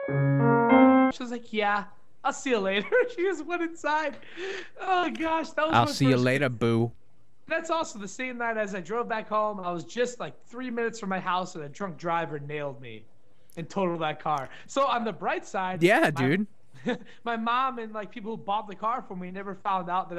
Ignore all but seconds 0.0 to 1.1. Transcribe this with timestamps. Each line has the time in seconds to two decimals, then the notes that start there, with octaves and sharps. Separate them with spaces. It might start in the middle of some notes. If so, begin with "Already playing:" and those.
Already playing: C#5
0.08 C#3
0.39 A#3
0.69 C4 C5